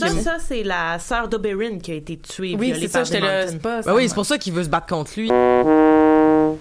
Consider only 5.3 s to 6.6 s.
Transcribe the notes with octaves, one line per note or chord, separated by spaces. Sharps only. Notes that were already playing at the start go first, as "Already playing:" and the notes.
Already playing: B2
D#3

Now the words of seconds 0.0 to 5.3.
Ça, ça, c'est la sœur d'Oberyn qui a été tuée. Oui, c'est ça, j'étais là. Pas. Ben oui, c'est pour ça qu'il veut se battre contre lui.